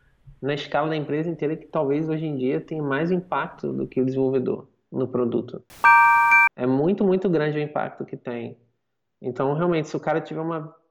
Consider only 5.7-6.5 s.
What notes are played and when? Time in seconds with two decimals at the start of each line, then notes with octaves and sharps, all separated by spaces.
5.84 A#5 D6 G6 D7
6.31 G6 D7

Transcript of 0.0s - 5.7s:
na escala da empresa inteira que talvez hoje em dia tenha mais impacto do que o desenvolvedor no produto.